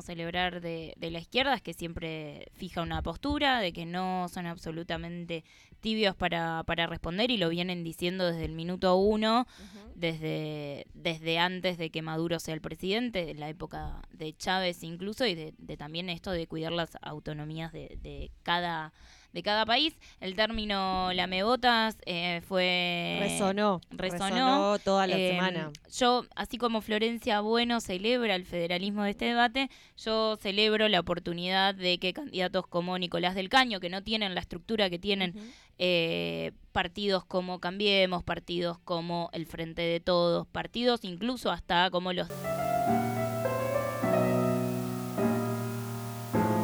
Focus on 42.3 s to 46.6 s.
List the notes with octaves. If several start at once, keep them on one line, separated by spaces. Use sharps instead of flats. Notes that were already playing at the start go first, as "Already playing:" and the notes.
Already playing: C#3 F#3 D5
E5
F5
F5
A#2 G3 F#5
E5
C5
C#5
D5
B2 F#3 E5
D#5
E5
A#2 G3 D#5
A2 F3 G#3